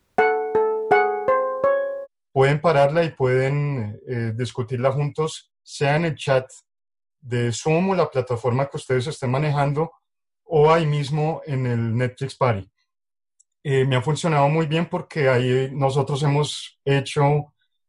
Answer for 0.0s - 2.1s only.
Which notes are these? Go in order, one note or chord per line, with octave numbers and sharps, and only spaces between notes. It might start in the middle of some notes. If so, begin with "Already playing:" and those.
A4 F#5
A4
G#4 F#5
C5
C#5